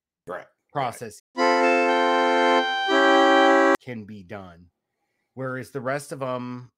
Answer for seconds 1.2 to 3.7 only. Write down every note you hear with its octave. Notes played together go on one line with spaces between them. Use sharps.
C4 F4 A4 B5
A5
G5
C#4 E4 G4